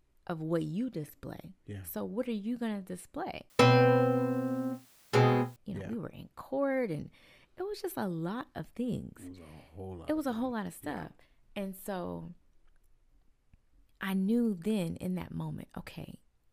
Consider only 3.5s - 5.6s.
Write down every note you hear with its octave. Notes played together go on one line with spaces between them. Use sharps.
B2 C4 B4
B2 G#3 C4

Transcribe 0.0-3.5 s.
of what you display. Yeah. So, what are you going to display?